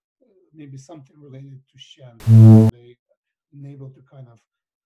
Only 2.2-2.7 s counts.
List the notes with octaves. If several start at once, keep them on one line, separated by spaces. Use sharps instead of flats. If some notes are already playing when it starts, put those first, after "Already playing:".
A2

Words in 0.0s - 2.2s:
uh, maybe something related to Shen.